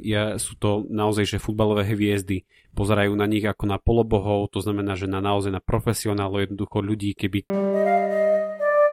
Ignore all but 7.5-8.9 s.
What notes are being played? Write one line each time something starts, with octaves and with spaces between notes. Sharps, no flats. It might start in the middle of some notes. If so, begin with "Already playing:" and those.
Already playing: G3
D#5
F5
D#5
D#5
D5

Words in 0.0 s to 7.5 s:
je, sú to naozaj že futbalové hviezdy. Pozerajú na nich ako na polobohov, to znamená, že na naozaj na profesionálov, jednoducho ľudí, keby